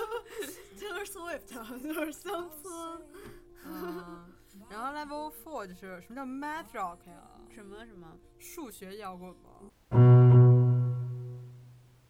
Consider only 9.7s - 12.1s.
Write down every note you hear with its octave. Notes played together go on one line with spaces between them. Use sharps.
B2